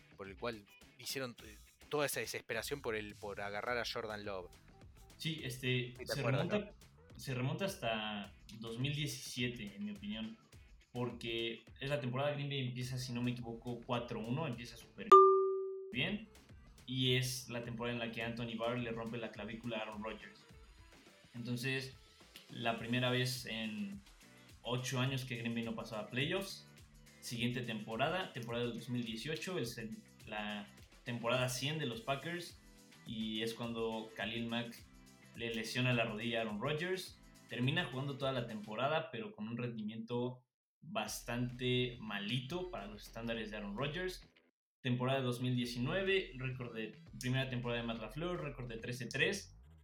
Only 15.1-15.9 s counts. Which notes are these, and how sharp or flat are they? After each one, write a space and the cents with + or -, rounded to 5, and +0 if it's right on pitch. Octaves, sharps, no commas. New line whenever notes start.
G4 -35 D6 +30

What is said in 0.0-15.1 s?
Por el cual hicieron toda esa desesperación por, el, por agarrar a Jordan Love. Sí, este. Se remonta, se remonta hasta 2017, en mi opinión. Porque es la temporada de Green Bay empieza, si no me equivoco, 4-1, empieza súper